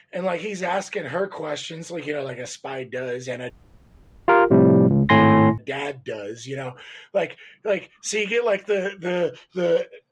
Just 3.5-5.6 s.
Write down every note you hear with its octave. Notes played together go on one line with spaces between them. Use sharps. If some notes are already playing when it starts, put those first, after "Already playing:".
F4 G4 A#4
A2 C3 F3 G3
C#2
G#1 A2 G#5 C6 A#6